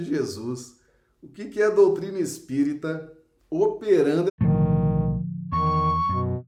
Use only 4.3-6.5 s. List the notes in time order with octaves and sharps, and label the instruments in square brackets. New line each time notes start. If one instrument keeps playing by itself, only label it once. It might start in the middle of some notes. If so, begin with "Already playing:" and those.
[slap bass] B1 A3 [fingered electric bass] A2 D3 F3 [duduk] D#3
[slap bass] E2 [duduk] D#3 [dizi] C#6
[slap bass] F#2 [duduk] B2